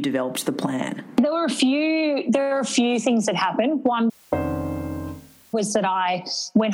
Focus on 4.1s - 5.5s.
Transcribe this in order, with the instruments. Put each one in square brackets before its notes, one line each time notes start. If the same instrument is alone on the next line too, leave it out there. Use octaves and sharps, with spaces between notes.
[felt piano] F1 D#3 C#4 C5 D5 F#5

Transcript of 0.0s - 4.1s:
developed the plan? There were a few. There were a few things that happened. One